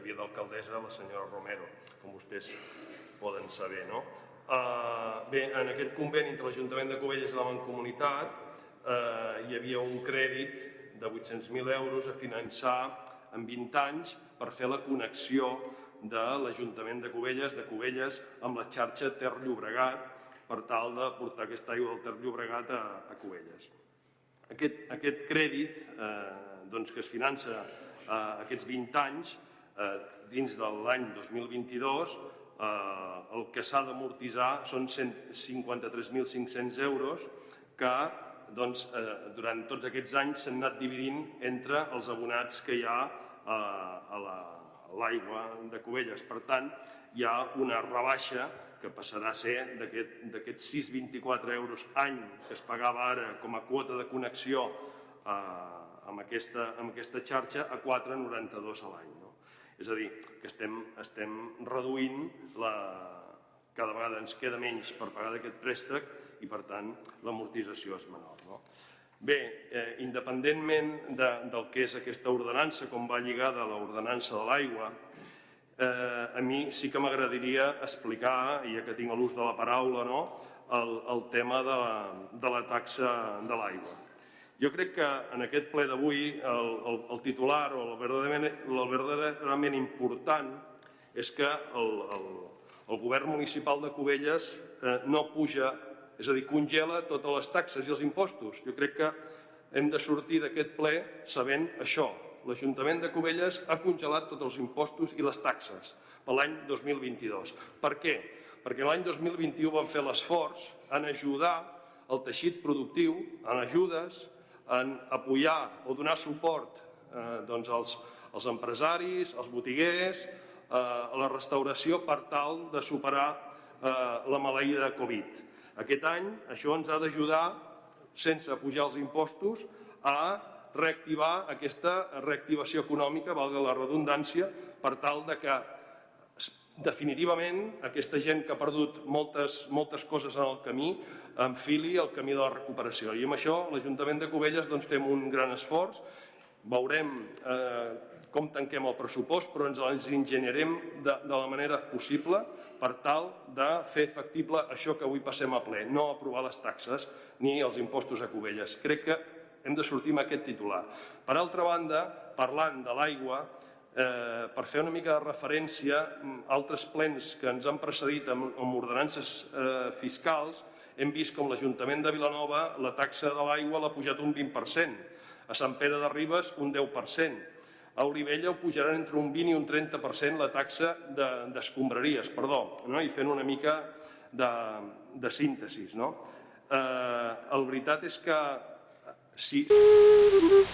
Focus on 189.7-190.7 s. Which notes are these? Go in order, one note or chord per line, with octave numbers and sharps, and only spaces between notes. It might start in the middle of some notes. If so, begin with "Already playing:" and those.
Already playing: G#4
G4
E4
G4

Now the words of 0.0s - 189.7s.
havia d'alcaldessa la senyora Romero, com vostès poden saber. No? Uh, bé, en aquest conveni entre l'Ajuntament de Cubelles i la Mancomunitat uh, hi havia un crèdit de 800.000 euros a finançar en 20 anys per fer la connexió de l'Ajuntament de Cubelles, de Cubelles, amb la xarxa Ter Llobregat, per tal de portar aquesta aigua del Ter Llobregat a, a Cubelles. Aquest, aquest crèdit eh, doncs, que es finança eh, aquests 20 anys, eh, dins de l'any 2022, eh, el que s'ha d'amortitzar són 53.500 euros que doncs, eh, durant tots aquests anys s'han anat dividint entre els abonats que hi ha eh, a l'aigua la, de Cubelles. Per tant, hi ha una rebaixa que passarà a ser d'aquests 6,24 euros any que es pagava ara com a quota de connexió eh, amb, aquesta, amb aquesta xarxa a 4,92 a l'any. No? És a dir, que estem, estem reduint la, cada vegada ens queda menys per pagar d'aquest préstec i, per tant, l'amortització és menor. No? Bé, eh, independentment de, del que és aquesta ordenança, com va lligada a l'ordenança de l'aigua, eh, a mi sí que m'agradaria explicar, ja que tinc l'ús de la paraula, no? el, el tema de la, de la taxa de l'aigua. Jo crec que en aquest ple d'avui el, el, el titular o el verdaderament, el verdaderament important és que el, el, el govern municipal de Cubelles eh, no puja, és a dir, congela totes les taxes i els impostos. Jo crec que hem de sortir d'aquest ple sabent això. L'Ajuntament de Cubelles ha congelat tots els impostos i les taxes per l'any 2022. Per què? Perquè l'any 2021 van fer l'esforç en ajudar el teixit productiu, en ajudes, en apoyar o donar suport eh, doncs als, als empresaris, als botiguers, eh, a la restauració per tal de superar eh, la maleïda de Covid. Aquest any això ens ha d'ajudar, sense pujar els impostos, a reactivar aquesta reactivació econòmica, valga la redundància, per tal de que definitivament aquesta gent que ha perdut moltes, moltes coses en el camí enfili el camí de la recuperació. I amb això l'Ajuntament de Cubelles doncs, fem un gran esforç, veurem eh, com tanquem el pressupost, però ens els enginyarem de, de la manera possible per tal de fer factible això que avui passem a ple, no aprovar les taxes ni els impostos a Cubelles. Crec que hem de sortir amb aquest titular. Per altra banda, parlant de l'aigua, eh, per fer una mica de referència a altres plens que ens han precedit amb, amb ordenances eh, fiscals, hem vist com l'Ajuntament de Vilanova la taxa de l'aigua l'ha pujat un 20%, a Sant Pere de Ribes un 10%, a Olivella ho pujaran entre un 20 i un 30% la taxa d'escombraries, de, perdó, no? i fent una mica de, de síntesis. No? Eh, el veritat és que si,